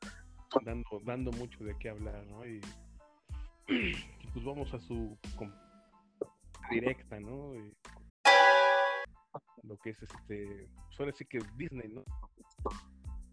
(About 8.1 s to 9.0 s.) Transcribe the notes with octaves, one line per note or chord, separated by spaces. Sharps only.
G4 B4 C#5 G#5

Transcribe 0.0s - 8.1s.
dando, dando mucho de qué hablar, ¿no? Y, pues vamos a su directa, ¿no?